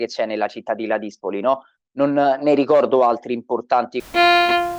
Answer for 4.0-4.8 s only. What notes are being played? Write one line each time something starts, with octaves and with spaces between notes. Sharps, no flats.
F4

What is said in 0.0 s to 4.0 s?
che c'è nella città di Ladispoli, no? Non ne ricordo altri importanti